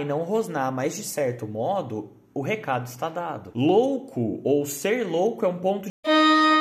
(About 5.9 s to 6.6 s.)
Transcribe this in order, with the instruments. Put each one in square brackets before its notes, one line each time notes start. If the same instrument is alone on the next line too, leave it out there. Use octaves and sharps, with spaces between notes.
[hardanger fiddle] D#4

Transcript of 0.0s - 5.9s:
e não rosnar, mas de certo modo o recado está dado. Louco ou ser louco é um ponto